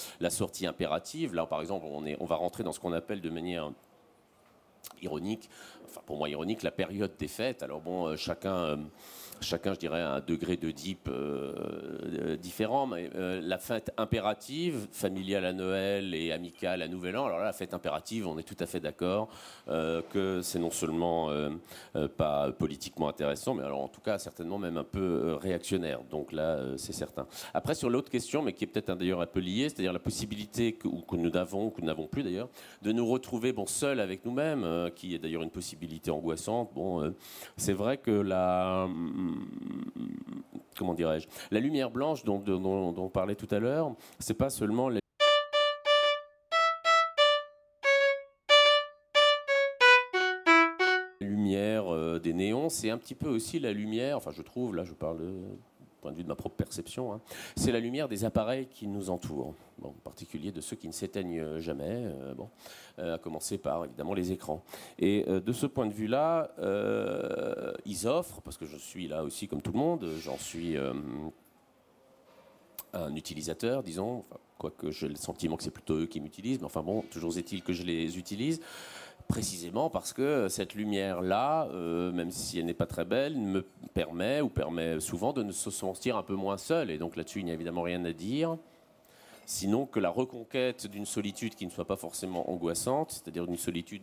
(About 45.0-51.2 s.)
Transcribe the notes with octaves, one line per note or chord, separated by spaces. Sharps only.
D5
D5
D5
E5
E5
D5
C#5
D5
D5
C#5
B4
F#4
E4
F#4